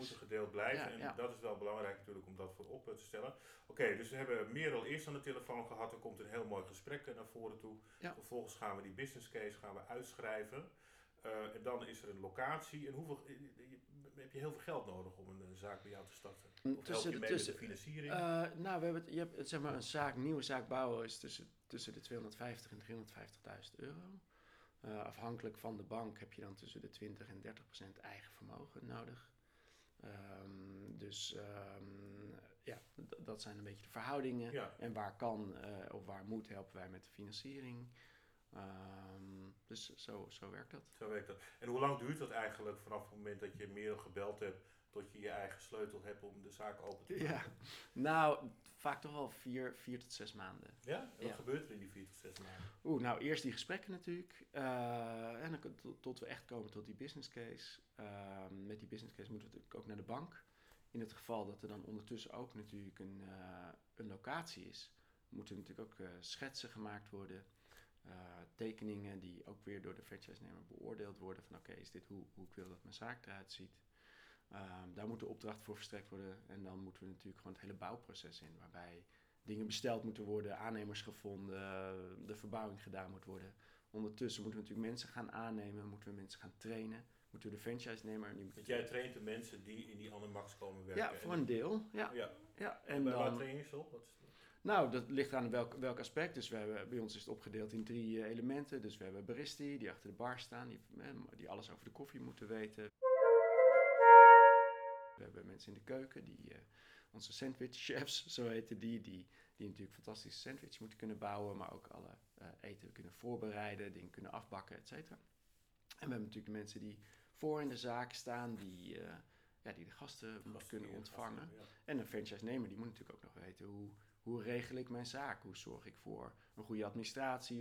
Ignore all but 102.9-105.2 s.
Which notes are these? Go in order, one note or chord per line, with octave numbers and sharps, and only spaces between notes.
C5
E5
A#4 C#5
E5
F5
C5 E5
C#5 F5
A#4 C#5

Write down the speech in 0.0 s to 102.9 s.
moeten gedeeld blijven. En dat is wel belangrijk natuurlijk om dat voorop eh, te stellen. Oké, dus we hebben Merel eerst aan de telefoon gehad. Er komt een heel mooi gesprek eh, naar voren toe. Vervolgens gaan we die business case gaan we uitschrijven. Eh, en dan is er een locatie. En hoeveel, eh, je- heb je heel veel geld nodig om een, eh, zaak bij jou te starten? Of help Tussen je de- mee tussen- met de financiering? Eh, nou, we hebben het, je hebt zeg maar een zaak, nieuwe zaak bouwen is tussen, tussen de 250 en 350.000 euro. Eh, afhankelijk van de bank heb je dan tussen de 20 en 30 procent eigen vermogen nodig. Ehm, dus ehm, ja, dat zijn een beetje de verhoudingen. ja. En waar kan eh, of waar moet helpen wij met de financiering. Ehm, dus zo, zo werkt dat. Zo werkt dat. En hoe lang duurt dat eigenlijk vanaf het moment dat je Merel gebeld hebt tot je je eigen sleutel hebt om de zaak open te maken? Ja, nou, vaak toch wel vier, vier tot zes maanden. Ja? En wat Ja. gebeurt er in die vier tot zes maanden? Oeh, nou eerst die gesprekken natuurlijk. eh, en dan tot, tot we echt komen tot die business case. Ehm, met die business case moeten we natuurlijk ook naar de bank. In het geval dat er dan ondertussen ook natuurlijk een, eh, een locatie is, moeten natuurlijk ook eh, schetsen gemaakt worden. Eh, tekeningen die ook weer door de franchise-nemer beoordeeld worden. Van oké, is dit hoe, hoe ik wil dat mijn zaak eruit ziet. Ehm, daar moet de opdracht voor verstrekt worden. En dan moeten we natuurlijk gewoon het hele bouwproces in. Waarbij dingen besteld moeten worden, aannemers gevonden, de verbouwing gedaan moet worden. Ondertussen moeten we natuurlijk mensen gaan aannemen, moeten we mensen gaan trainen, moeten we de franchise-nemer nu... Want jij traint de mensen die in die Max komen werken. Ja, voor een deel. Ja, Ja. ja. En waar dan, train je ze op? Wat is? Nou, dat ligt aan welk, welk aspect. Dus we hebben, bij ons is het opgedeeld in drie eh, elementen. Dus we hebben baristi die achter de bar staan, die, die alles over de koffie moeten weten.